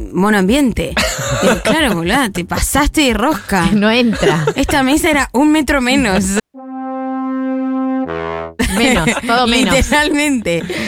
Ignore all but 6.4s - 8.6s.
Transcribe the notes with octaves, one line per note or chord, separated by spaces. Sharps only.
C4
E2